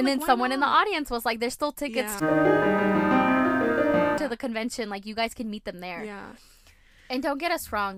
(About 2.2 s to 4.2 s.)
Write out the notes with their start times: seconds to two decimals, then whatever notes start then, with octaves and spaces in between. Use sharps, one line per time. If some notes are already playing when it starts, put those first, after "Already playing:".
Already playing: D#3 D#4
2.28 D4
2.45 G#4
2.62 G3
2.78 G3
2.95 F3 D#4
3.11 C4
3.28 C3
3.45 F4
3.61 A#3
3.78 D4
3.94 F3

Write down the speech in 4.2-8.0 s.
to the convention. Like, you guys can meet them there." Yeah. And don't get us wrong.